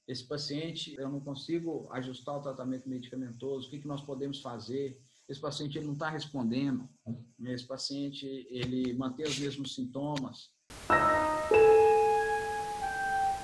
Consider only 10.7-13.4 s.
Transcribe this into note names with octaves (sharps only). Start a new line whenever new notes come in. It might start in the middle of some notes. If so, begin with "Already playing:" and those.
D#4 E6 A#6
A4 G#5 E7
G5